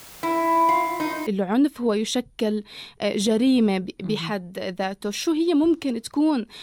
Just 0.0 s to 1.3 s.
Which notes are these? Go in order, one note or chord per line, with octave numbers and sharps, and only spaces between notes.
E4
F4
D#4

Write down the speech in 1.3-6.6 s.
العنف هو يشكل آه، جريمة بحد ذاته. شو هي ممكن تكون